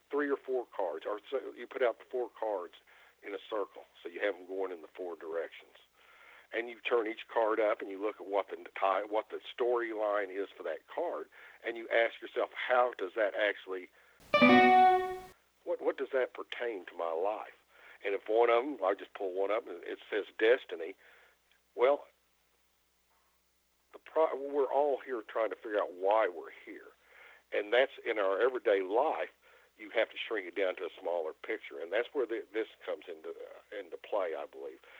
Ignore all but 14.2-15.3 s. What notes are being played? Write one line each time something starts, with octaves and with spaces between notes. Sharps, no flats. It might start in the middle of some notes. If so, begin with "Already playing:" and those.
D5
B3
F#4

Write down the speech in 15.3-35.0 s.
what what does that pertain to my life? And if one of them, I just pull one up, and it says destiny. Well, the pro- we're all here trying to figure out why we're here, and that's in our everyday life you have to shrink it down to a smaller picture, and that's where the, this comes into uh, into play, I believe,